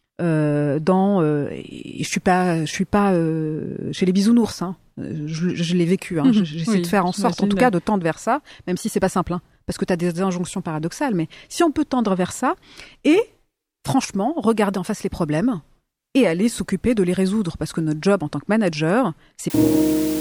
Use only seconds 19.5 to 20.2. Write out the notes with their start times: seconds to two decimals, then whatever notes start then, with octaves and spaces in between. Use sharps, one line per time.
19.54 C#2 C3 D#3 D#4
19.64 C#4
19.73 D#4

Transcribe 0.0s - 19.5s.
euh, dans. Euh, je suis pas, je suis pas euh, chez les bisounours. Hein. Je, je l'ai vécu. Hein. Mhm. J'essaie de faire en sorte, en tout cas, de tendre vers ça, même si c'est pas simple, hein, parce que tu as des injonctions paradoxales. Mais si on peut tendre vers ça et franchement regarder en face les problèmes et aller s'occuper de les résoudre, parce que notre job en tant que manager, c'est